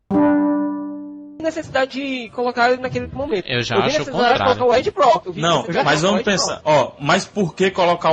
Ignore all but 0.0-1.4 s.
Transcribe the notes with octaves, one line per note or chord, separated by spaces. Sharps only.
G3 D4